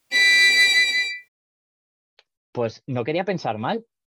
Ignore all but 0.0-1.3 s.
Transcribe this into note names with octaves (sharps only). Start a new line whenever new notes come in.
B6 D7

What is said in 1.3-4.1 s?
pues no quería pensar mal,